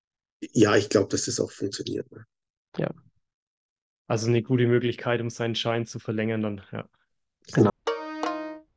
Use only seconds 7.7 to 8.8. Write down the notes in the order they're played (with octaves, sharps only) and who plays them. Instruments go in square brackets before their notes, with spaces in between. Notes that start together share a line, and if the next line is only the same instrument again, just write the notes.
[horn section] D#4 [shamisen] A#4 C#5 D5
[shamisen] E3 F4